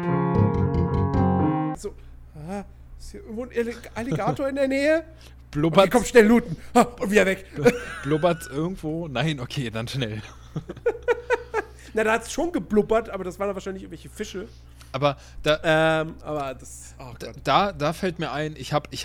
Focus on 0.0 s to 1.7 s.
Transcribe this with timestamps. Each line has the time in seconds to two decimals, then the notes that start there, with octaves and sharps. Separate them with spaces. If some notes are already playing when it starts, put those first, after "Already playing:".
Already playing: F3
0.08 C#3
0.34 G#2 A#3
0.54 F#2
0.61 C#3
0.74 F2
0.88 C#3
0.94 F#2
1.13 F#2 C4
1.39 D#3